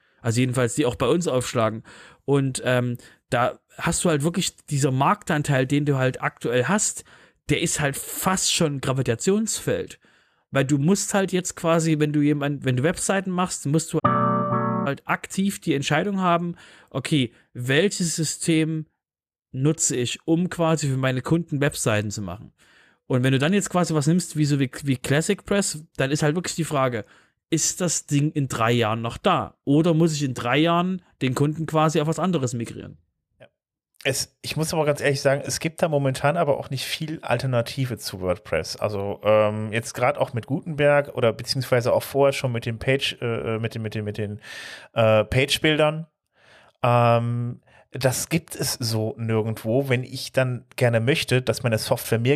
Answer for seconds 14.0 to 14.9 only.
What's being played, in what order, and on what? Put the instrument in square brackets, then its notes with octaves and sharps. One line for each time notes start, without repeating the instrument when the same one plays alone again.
[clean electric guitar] B2 F#3 A3 D5
B2 F#3 A3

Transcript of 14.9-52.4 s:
halt aktiv die Entscheidung haben, okay, welches System nutze ich, um quasi für meine Kunden Webseiten zu machen. Und wenn du dann jetzt quasi was nimmst, wie so wie, wie Classic Press, dann ist halt wirklich die Frage, ist das Ding in drei Jahren noch da? Oder muss ich in drei Jahren den Kunden quasi auf was anderes migrieren? Es, ich muss aber ganz ehrlich sagen, es gibt da momentan aber auch nicht viel Alternative zu WordPress. Also ähm, jetzt gerade auch mit Gutenberg oder beziehungsweise auch vorher schon mit den Page, äh, mit den mit den mit den äh, Page-Bildern. Ähm, das gibt es so nirgendwo, wenn ich dann gerne möchte, dass meine Software mir